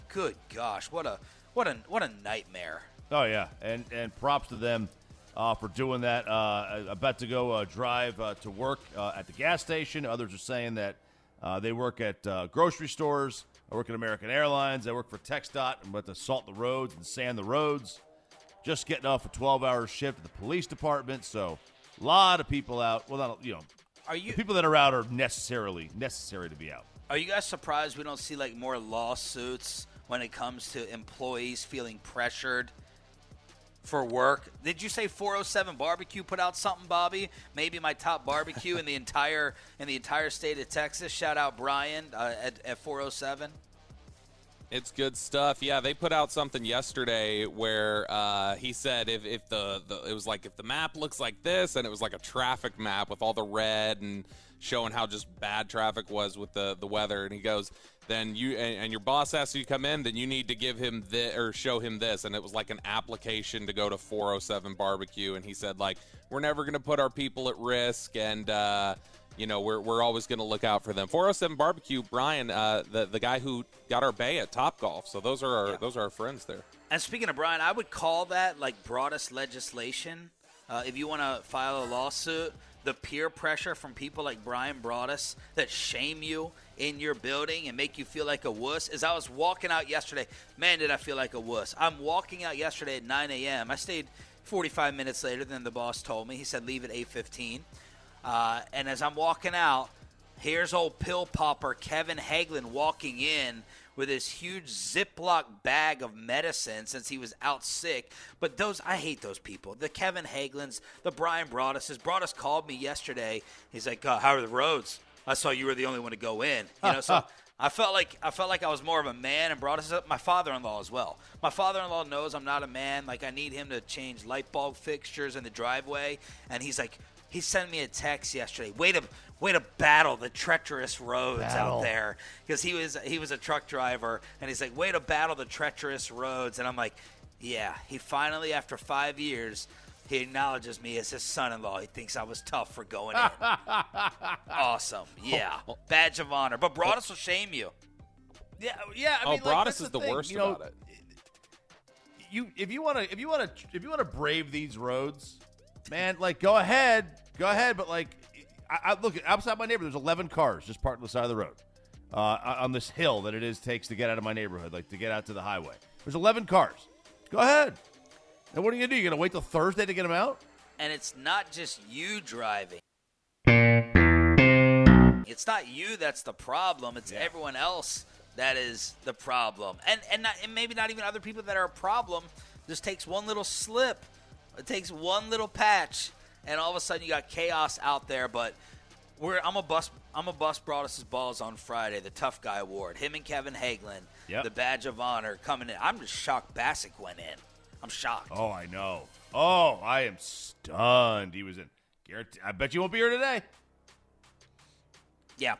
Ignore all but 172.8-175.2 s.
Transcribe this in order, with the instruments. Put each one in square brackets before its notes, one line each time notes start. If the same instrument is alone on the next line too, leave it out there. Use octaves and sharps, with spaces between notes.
[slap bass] A#2
E2
C3
B1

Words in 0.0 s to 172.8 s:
Good gosh, what a what a what a nightmare. Oh yeah, and and props to them uh, for doing that. Uh, about to go uh, drive uh, to work uh, at the gas station. Others are saying that uh, they work at uh, grocery stores. I work at American Airlines. I work for TxDOT. I'm about to salt the roads and sand the roads. Just getting off a 12-hour shift at the police department. So a lot of people out. Well, not you know. Are you people that are out are necessarily necessary to be out? Are you guys surprised we don't see like more lawsuits when it comes to employees feeling pressured for work? Did you say 407 barbecue put out something, Bobby? Maybe my top barbecue in the entire in the entire state of Texas. Shout out Brian uh, at, at 407. It's good stuff. Yeah, they put out something yesterday where uh, he said if, if the, the it was like if the map looks like this and it was like a traffic map with all the red and showing how just bad traffic was with the, the weather and he goes then you and, and your boss asks you to come in then you need to give him this or show him this and it was like an application to go to 407 barbecue and he said like we're never going to put our people at risk and uh, you know, we're, we're always going to look out for them. 407 Barbecue, Brian, uh, the the guy who got our bay at Top Golf. So those are our those are our friends there. And speaking of Brian, I would call that like Broadus legislation. Uh, if you want to file a lawsuit, the peer pressure from people like Brian Broadus that shame you in your building and make you feel like a wuss. As I was walking out yesterday, man, did I feel like a wuss. I'm walking out yesterday at 9 a.m. I stayed 45 minutes later than the boss told me. He said leave at 8:15. Uh, and as I'm walking out, here's old pill popper Kevin Hagelin walking in with this huge Ziploc bag of medicine since he was out sick. But those, I hate those people. The Kevin Hagelins, the Brian Broaduses. Broadus called me yesterday. He's like, uh, "How are the roads? I saw you were the only one to go in." You know, so. I felt like I felt like I was more of a man and brought us up. My father-in-law as well. My father-in-law knows I'm not a man. Like I need him to change light bulb fixtures in the driveway, and he's like, he sent me a text yesterday. Way to way to battle the treacherous roads Battle. out there. Because he was he was a truck driver and he's like way to battle the treacherous roads. And I'm like yeah. He finally after five years he acknowledges me as his son-in-law. He thinks I was tough for going in. Awesome. Yeah. Oh, oh. Badge of honor. But Broadus oh. will shame you. Yeah yeah I oh, mean, like, Broadus that's is the the thing, worst you know, about it. you if you want to if you want to if you want to brave these roads, man, like go ahead, go ahead. But like, I, I look outside my neighborhood. There's 11 cars just parked on the side of the road, uh, on this hill that it is takes to get out of my neighborhood, like to get out to the highway. There's 11 cars. Go ahead. And what are you gonna do? You gonna wait till Thursday to get them out? and it's not just you driving.